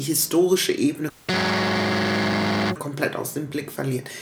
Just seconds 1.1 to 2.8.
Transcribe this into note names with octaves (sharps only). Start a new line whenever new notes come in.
G#2 F#3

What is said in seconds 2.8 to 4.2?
komplett aus dem Blick verlieren.